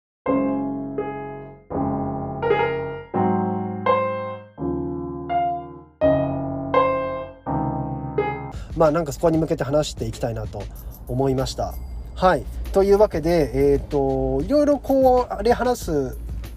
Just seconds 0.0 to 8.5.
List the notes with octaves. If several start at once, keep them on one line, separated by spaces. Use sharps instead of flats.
F#1 F#2 C#3 G#3 C#4 C5
G#4
F#1 F2 C#3 G#3
A#4
G#4
A#4
G#2 F#3 C4
C5
D#2 C#3 F3
F5
F#1 F2 C#3 D#5
C5
C#2 C3 D#3
G#4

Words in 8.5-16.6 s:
まあなんかそこに向けて話していきたいなと思いました。はいというわけでえっ、といろいろこうあれ話す